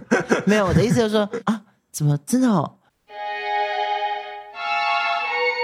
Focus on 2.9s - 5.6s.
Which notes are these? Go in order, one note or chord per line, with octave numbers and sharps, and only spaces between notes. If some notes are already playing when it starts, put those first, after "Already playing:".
G#4 D#5 F#5 G#5
F5 G#5 A5 C#6 E6
B4 A#5 C#7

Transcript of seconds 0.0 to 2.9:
没有，我的意思就是说啊，怎么真的哦？